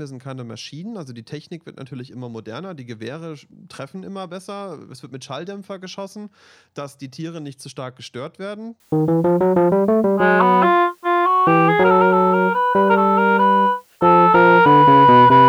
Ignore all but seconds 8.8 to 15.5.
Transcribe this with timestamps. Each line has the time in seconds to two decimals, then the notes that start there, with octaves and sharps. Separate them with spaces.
8.92 D#3
9.08 E3
9.24 F3
9.41 F#3
9.56 F3
9.72 G3
9.88 A3
10.04 G3
10.20 F#3 G#3
10.41 B3
10.62 F4
11.05 F4
11.26 F#4
11.47 E3 G4
11.68 G#4
11.79 F#3 A#4
11.90 A4
12.01 A#4
12.12 A4
12.33 A#4
12.54 B4
12.75 G3 B4
12.90 A#4
12.96 A4
13.17 A#4
13.39 B4
14.02 F3 A4
14.34 F3 A#4
14.66 D3 B4
14.88 C#3
15.09 B2
15.30 C3 B4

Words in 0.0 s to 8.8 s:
Wir sind keine Maschinen. Also die Technik wird natürlich immer moderner, die Gewehre treffen immer besser. Es wird mit Schalldämpfer geschossen, dass die Tiere nicht zu stark gestört werden.